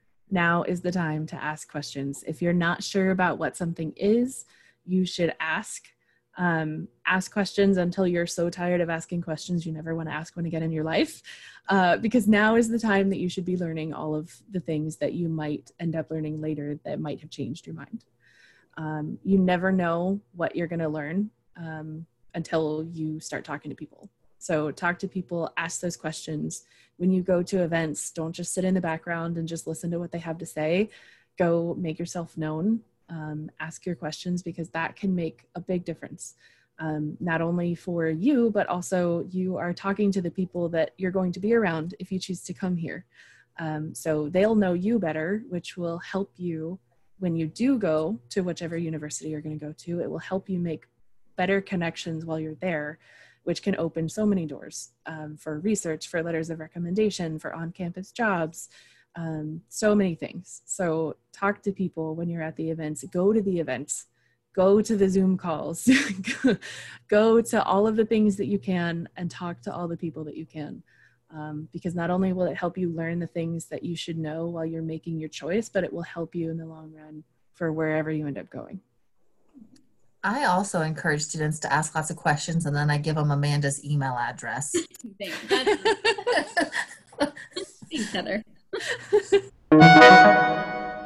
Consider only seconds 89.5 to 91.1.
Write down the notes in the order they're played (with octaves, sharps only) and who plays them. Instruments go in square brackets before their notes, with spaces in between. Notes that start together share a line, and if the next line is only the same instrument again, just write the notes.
[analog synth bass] D#3
[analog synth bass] E3 [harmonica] F#5
[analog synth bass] D#3
[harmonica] B4 D#5 F#5
[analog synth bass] F#3
G#3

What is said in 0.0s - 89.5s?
Now is the time to ask questions. If you're not sure about what something is, you should ask. Um, ask questions until you're so tired of asking questions you never want to ask one again in your life. Uh, because now is the time that you should be learning all of the things that you might end up learning later that might have changed your mind. Um, you never know what you're going to learn um, until you start talking to people. So, talk to people, ask those questions. When you go to events, don't just sit in the background and just listen to what they have to say. Go make yourself known um, ask your questions because that can make a big difference. Um, not only for you, but also you are talking to the people that you're going to be around if you choose to come here. Um, so they'll know you better, which will help you when you do go to whichever university you're going to go to. It will help you make better connections while you're there, which can open so many doors um, for research, for letters of recommendation, for on campus jobs, um, so many things. So talk to people when you're at the events, go to the events, go to the Zoom calls, go to all of the things that you can and talk to all the people that you can. Um, because not only will it help you learn the things that you should know while you're making your choice, but it will help you in the long run for wherever you end up going. I also encourage students to ask lots of questions and then I give them Amanda's email address. Thanks, Heather.